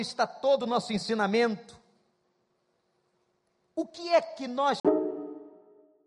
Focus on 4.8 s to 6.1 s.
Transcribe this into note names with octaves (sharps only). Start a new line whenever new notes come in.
D4 D#4 F#4 G#4 A4 D#5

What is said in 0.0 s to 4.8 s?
está todo o nosso ensinamento. O que é que nós